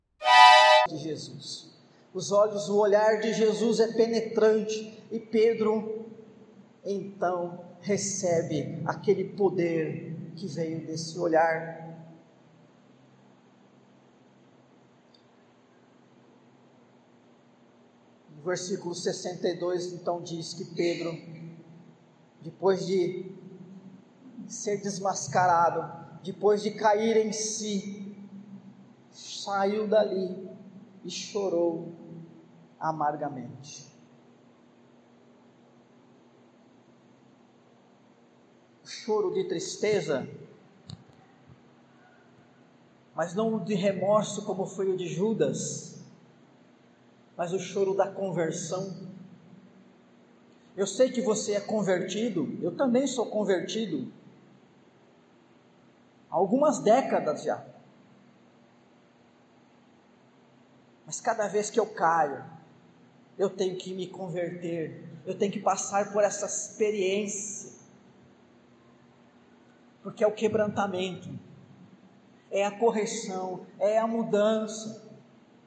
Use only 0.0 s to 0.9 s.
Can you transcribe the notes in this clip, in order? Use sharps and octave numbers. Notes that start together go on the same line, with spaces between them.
D#5 F#5 G5 A5 B5